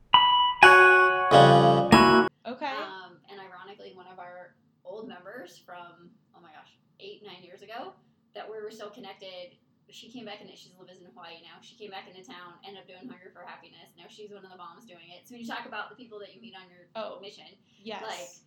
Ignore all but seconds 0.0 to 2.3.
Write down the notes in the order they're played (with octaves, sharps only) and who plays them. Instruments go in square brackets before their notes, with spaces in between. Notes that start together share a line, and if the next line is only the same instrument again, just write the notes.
[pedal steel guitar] B5
[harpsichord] F#4 [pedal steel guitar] C#5 F#5 G#5
[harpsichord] F2 C#3 G3
[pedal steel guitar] A#3 E4 F#4 [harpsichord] G#5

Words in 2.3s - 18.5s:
okay. Um, and ironically, one of our old members from oh my gosh, eight nine years ago, that we were still connected. She came back and she lives in Hawaii now. She came back into town, ended up doing Hunger for Happiness. Now she's one of the moms doing it. So when you talk about the people that you meet on your Oh, mission, yes. like